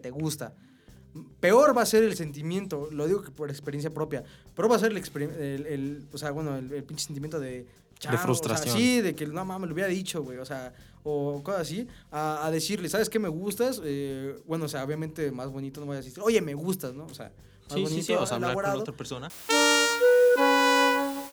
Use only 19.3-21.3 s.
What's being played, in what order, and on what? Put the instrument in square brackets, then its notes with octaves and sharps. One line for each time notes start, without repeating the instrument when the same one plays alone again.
[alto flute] D4 [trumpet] A#4
[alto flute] B4
[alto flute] C#4 [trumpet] B4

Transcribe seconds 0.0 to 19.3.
te gusta. Peor va a ser el sentimiento, lo digo por experiencia propia, peor va a ser el, el, el- o sea, bueno, el, el pinche sentimiento de... "Chao", o sea, frustración. sí, de que no mames, lo hubiera dicho, güey, o sea, o cosas así, a, a decirle, ¿sabes qué me gustas? Eh, bueno, o sea, obviamente más bonito no voy a decir, oye, me gustas, ¿no? O sea, más Sí, bonito, sí, o sea, hablar con otra persona.